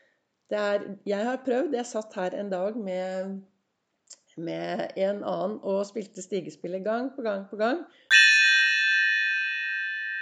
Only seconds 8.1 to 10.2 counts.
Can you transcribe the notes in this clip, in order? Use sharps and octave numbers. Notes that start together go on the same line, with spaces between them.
G6 A6 A#6 D#7 E7 F#7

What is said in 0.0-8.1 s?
Er, jeg har prøvd. Jeg satt her en dag med, med en annen og spilte stigespillet gang på gang på gang.